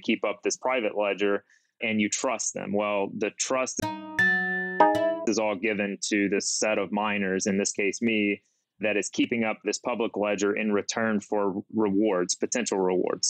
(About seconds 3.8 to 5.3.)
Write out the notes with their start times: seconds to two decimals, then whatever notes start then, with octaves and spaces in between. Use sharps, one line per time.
3.82 D#4
4.19 F#3 A6
4.80 D#4 G#4
4.95 E4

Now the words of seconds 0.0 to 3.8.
keep up this private ledger and you trust them. Well, the trust